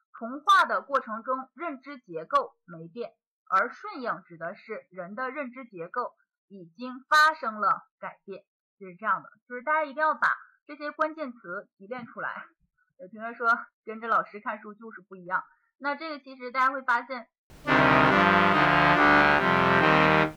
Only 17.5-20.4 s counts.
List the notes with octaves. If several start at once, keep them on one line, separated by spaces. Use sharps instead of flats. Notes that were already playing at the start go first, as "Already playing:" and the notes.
D2 C3 D#3 G3 D4
G2 F3 D4
D2 D3 F3 D#4
D2 D3 G3 D4
F2 C3 G3
D#2 D#3 G3 C4